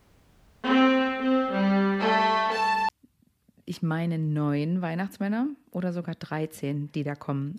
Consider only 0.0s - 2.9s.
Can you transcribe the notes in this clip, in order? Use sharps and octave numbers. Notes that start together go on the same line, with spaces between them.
C4
C4
G3
A3
A5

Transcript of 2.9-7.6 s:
ich meine, neun Weihnachtsmänner oder sogar 13, die da kommen.